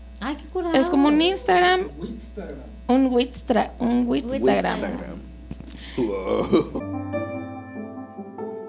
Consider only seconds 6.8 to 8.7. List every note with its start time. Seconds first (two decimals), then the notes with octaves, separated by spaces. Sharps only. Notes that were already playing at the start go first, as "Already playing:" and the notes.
Already playing: G2 A3 D5
6.93 C4
7.13 A2 D5
7.35 C4
7.55 C4
7.75 A3
7.96 C4
8.17 G3
8.38 A3 A4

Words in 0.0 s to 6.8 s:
Ay, qué curado. Es como un Instagram, un Witstra, un Witstagram. Wow.